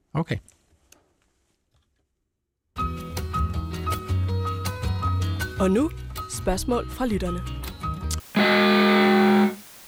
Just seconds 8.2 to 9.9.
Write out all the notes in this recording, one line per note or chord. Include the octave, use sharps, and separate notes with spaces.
G#3 F#4 D#5